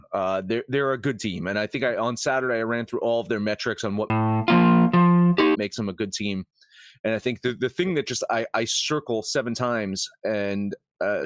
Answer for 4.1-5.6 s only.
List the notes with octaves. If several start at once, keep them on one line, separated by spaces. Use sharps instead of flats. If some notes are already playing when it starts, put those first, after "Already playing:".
Already playing: A2
F3 A#3 F4
F3
D#4 G4